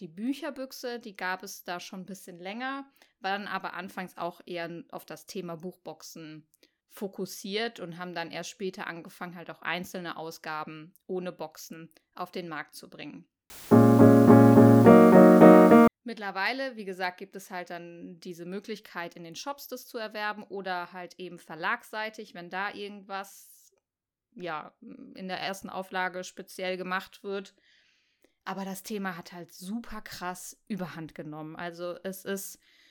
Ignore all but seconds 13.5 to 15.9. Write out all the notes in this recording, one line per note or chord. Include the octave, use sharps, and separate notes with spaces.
A#2 G#3 C#4
A#2 G#3 C#4
A#2 G#3 C#4
A#2 G#3 C#4
F#3 A#3 D#4
F#3 A#3 D#4
F#3 A#3 D#4
A#3 D#4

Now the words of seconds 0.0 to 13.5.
Die Bücherbüchse, die gab es da schon ein bisschen länger, war dann aber anfangs auch eher auf das Thema Buchboxen fokussiert und haben dann erst später angefangen, halt auch einzelne Ausgaben ohne Boxen auf den Markt zu bringen.